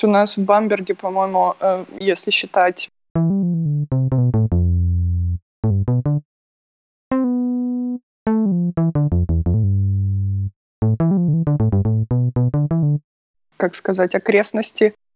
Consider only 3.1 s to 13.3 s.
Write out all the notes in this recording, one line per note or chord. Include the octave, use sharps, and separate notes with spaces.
E3
G3
F3
E3
D3
C3
C3
B2
A2
F2
A2
G2
B2
D3
C4
B3
A3
G3
F3
E3
D3
F2
E2
F2
A2
G2
A2
E3
G3
F3
D3
E3
D3
A2
G2
A2
B2
B2
D3
E3
D3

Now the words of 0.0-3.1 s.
У нас в Бамберге, по-моему, э, если считать,